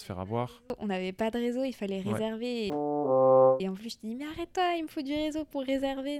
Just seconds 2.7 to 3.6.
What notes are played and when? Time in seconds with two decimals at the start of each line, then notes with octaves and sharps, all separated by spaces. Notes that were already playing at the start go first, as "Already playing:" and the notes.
Already playing: D3
3.04 C3